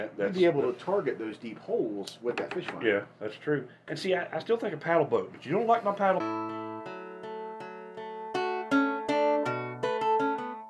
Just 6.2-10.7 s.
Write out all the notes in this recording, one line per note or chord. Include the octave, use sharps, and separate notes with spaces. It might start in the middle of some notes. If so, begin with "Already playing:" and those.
Already playing: A2 E4
A3
F#3
A3
F#3
A3
A3 F#4
A3 C#4
A3 D4
B2 F#4
A3 B4
A4
A3 C#4
B3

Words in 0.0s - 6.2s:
yeah, You'd be able to target those deep holes with that fish finder. Yeah, that's true. And see, I, I still think a paddle boat, but you don't like my paddle